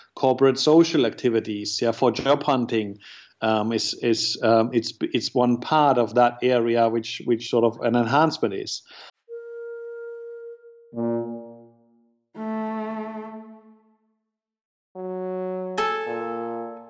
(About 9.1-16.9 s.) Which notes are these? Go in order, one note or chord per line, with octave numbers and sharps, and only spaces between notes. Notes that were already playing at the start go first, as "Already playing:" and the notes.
A#4
A#2
A3
F#3
A4 G#5
A#2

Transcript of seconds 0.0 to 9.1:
corporate social activities, yeah, for job hunting. Um, is is um, it's it's one part of that area which which sort of an enhancement is